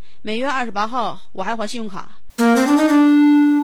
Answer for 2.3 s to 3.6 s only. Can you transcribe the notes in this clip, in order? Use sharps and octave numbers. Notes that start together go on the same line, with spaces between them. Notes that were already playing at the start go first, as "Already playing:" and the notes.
A#3
C4
D4
D#4
D4